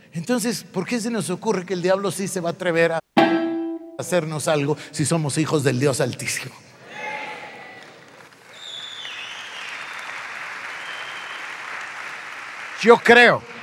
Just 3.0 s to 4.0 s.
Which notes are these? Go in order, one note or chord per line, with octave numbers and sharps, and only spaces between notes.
E4 G5